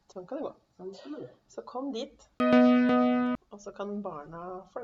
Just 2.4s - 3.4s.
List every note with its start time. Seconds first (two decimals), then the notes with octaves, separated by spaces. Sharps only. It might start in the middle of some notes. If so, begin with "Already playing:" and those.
Already playing: B3 D#5 D#6
2.52 B3
2.89 B3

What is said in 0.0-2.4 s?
Sånn kan det gå. Sånn kan det gå. Så kom dit,